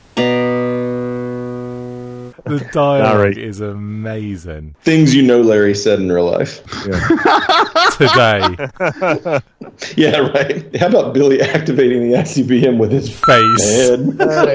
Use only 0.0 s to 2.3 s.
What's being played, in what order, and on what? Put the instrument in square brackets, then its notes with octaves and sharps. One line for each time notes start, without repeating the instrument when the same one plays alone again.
[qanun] B2 D5 A#5